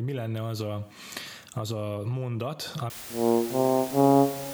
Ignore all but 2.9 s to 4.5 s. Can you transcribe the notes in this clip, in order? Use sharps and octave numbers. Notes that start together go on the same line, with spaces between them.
A#2
C3
C#3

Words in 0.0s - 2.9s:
mi lenne az a az a mondat, amit